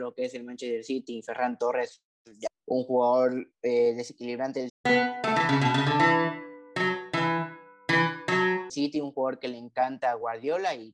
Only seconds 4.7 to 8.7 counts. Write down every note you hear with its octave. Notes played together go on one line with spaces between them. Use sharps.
B3
A3
E3
C#3
B2
C#3
D3
E3
F#3
E3
E3
F#3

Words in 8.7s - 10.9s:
City, un jugador que le encanta a Guardiola y